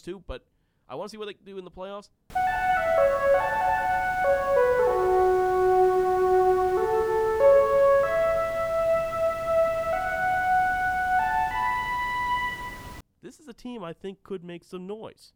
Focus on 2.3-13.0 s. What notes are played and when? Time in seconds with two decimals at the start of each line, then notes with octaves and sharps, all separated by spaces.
2.35 F#5
2.47 A5
2.56 F#5
2.69 F#5
2.77 E5
2.98 C#5
3.19 C#5
3.34 F#5
3.40 A5
3.61 F#5
3.69 A5
3.78 F#5
4.24 C#5
4.56 B4
4.79 A4
4.87 F#4
6.77 A4
7.40 C#5
8.03 E5
9.93 F#5
11.19 A5
11.51 B5